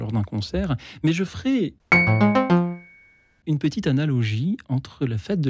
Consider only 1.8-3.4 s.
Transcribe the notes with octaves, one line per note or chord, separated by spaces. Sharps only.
F3 C#7
A2
G#3
C4
F3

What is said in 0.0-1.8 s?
lors d'un concert. Mais je ferai